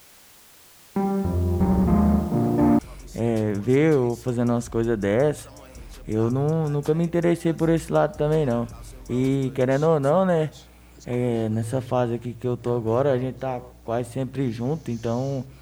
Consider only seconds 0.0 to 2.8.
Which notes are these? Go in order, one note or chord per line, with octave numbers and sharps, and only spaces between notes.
G3
F2
D1 B1 F#3 G3
D#2 F3 G#3
A#2 D3 A#3
E2 G#2 A#3 D4